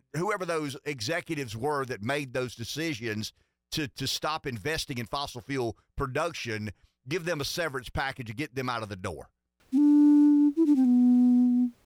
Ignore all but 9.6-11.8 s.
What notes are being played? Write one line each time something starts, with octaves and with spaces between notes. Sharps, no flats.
C4
D4
E4
D4
C4
B3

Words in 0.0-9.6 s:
whoever those executives were that made those decisions to to stop investing in fossil fuel production, give them a severance package to get them out of the door.